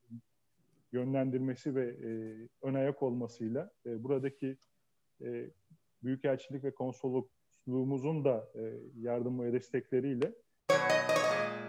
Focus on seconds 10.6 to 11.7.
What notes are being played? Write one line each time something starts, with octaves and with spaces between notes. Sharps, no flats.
B2 F#3 C#5
D#5
D#5
C#5
D#5
A#2 G#3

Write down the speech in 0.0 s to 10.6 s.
yönlendirmesi ve e, ön ayak olmasıyla e, buradaki e, Büyükelçilik ve Konsolosluğumuzun da e, yardımı ve destekleriyle